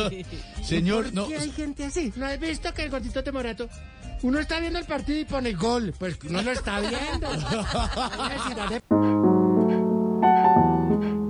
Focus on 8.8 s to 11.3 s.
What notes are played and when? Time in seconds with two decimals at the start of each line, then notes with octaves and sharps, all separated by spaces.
8.91 G#2
9.23 F#3
9.56 A3
9.90 A3
10.22 F#3 F#5 A5
10.44 F#5 A5
10.56 E2
10.90 G#3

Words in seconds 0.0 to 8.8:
Señor, no. ¿Por qué hay gente así? ¿No has visto que el gordito de Morato... Uno está viendo el partido y pone gol. Pues no lo está viendo. No hay necesidad de